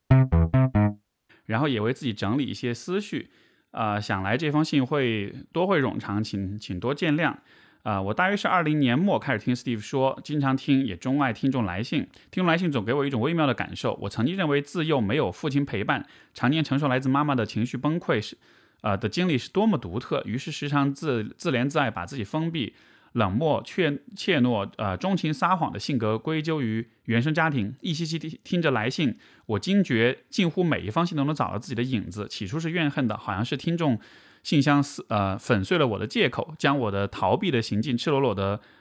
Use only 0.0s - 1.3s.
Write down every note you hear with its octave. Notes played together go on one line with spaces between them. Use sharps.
C3
E2
C3
G#2